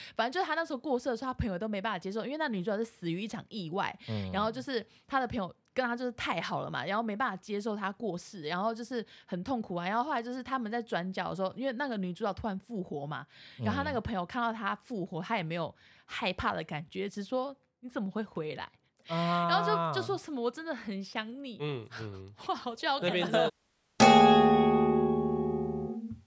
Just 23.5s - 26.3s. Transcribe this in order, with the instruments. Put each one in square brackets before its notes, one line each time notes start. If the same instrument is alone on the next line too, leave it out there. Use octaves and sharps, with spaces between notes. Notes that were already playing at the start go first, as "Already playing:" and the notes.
[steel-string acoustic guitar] D#2 [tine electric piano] A3 A#3 [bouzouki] F#4 G#4